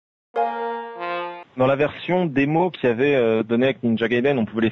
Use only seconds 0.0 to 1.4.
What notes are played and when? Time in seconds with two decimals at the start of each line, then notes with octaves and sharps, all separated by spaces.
0.35 A#3 A#4 C#5 F5 G#5
0.97 F3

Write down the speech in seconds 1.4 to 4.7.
Dans la version démo qu'il y avait euh, donnée avec Ninja Gaiden, on pouvait les